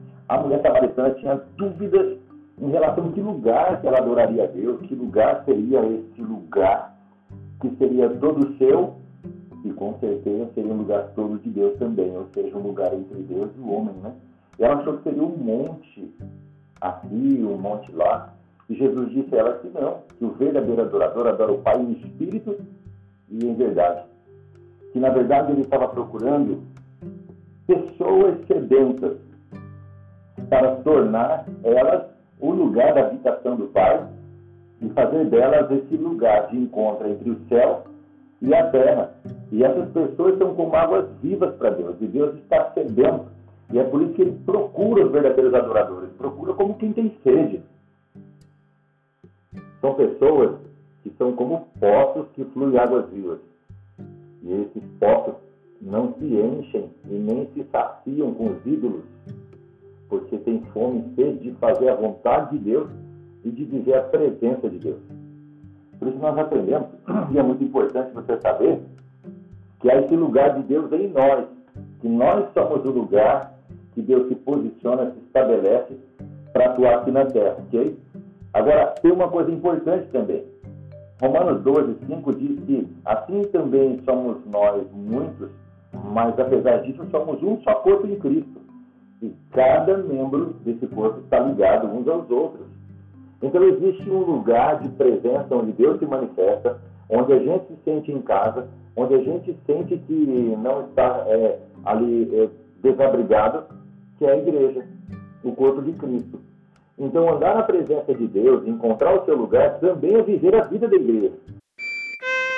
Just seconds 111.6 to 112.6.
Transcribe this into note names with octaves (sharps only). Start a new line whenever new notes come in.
D7
C5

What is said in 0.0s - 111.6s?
A mulher samaritana tinha dúvidas em relação a que lugar que ela adoraria a Deus, que lugar seria esse lugar, que seria todo seu, e com certeza seria um lugar todo de Deus também, ou seja, um lugar entre Deus e o homem, né? Ela achou que seria um monte aqui, um monte lá. E Jesus disse a ela que não, que o verdadeiro adorador adora o Pai em espírito e em verdade. Que na verdade ele estava procurando pessoas sedentas para tornar elas o lugar da habitação do Pai e fazer delas esse lugar de encontro entre o céu e a terra. E essas pessoas são como águas vivas para Deus, e Deus está sedento e é por isso que ele procura os verdadeiros adoradores, procura como quem tem sede. São pessoas que são como poços que fluem águas vivas. E esses poços não se enchem e nem se saciam com os ídolos, porque tem fome e sede de fazer a vontade de Deus e de viver a presença de Deus. Por isso nós aprendemos, e é muito importante você saber, que há esse lugar de Deus em nós, que nós somos o lugar que Deus se posiciona, se estabelece para atuar aqui na terra, ok? Agora, tem uma coisa importante também. Romanos 12, 5 diz que assim também somos nós muitos, mas apesar disso somos um só corpo em Cristo. E cada membro desse corpo está ligado uns aos outros. Então existe um lugar de presença onde Deus se manifesta, onde a gente se sente em casa, onde a gente sente que não está é, ali é, desabrigado, que é a igreja, o corpo de Cristo. Então, andar na presença de Deus, encontrar o seu lugar, também é viver a vida da igreja.